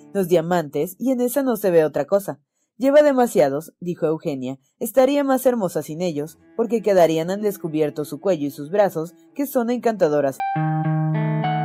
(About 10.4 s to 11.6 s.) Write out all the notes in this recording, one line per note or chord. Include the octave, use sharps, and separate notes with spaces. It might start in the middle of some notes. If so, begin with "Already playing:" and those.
Already playing: G5
D#3
D#3
A3
D#3 F#5